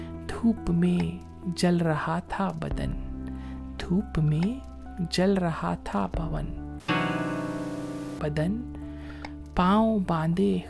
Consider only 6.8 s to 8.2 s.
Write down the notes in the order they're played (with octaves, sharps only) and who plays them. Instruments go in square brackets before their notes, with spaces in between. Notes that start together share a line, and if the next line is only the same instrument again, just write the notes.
[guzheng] C3 E3 F#3 D4 D#4 F#4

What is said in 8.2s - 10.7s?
بدن۔ پاؤں باندھے